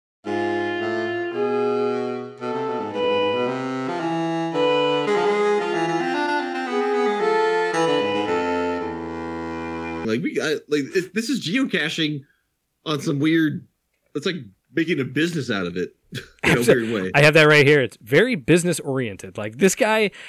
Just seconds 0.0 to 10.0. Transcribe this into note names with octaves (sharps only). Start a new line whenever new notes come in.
G#2 F4
A2
B2 G#4
B2 A4
C3
B2
G#2
G#2 B4
F2
G#2
G#2
B2
C3
F3
E3
D3 B4
G#3 G#4
F3
G#3
F3 F4
E3
E3
C4
D4
D4
C4
C4
B3 G#4
C4
B3
G#3
F3 A4
E3 B4
D3
G#2
G#2
F2 A4
E2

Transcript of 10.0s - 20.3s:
Like, we got like it, this is geocaching on some weird. It's like making a business out of it in a weird way. I have that right here. It's very business oriented. Like this guy,